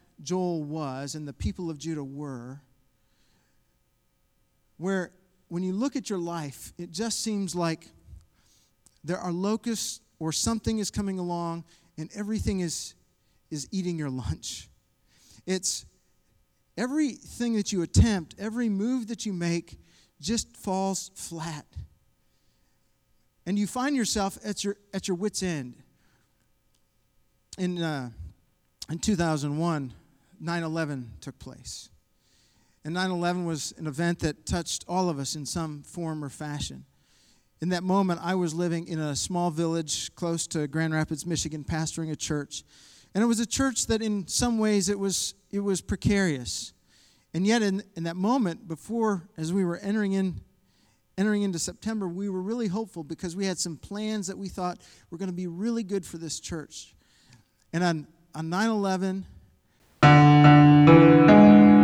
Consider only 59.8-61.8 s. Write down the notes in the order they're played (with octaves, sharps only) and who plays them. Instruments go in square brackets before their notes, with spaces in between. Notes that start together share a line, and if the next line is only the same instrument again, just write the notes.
[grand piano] D3
D3
E3
G#3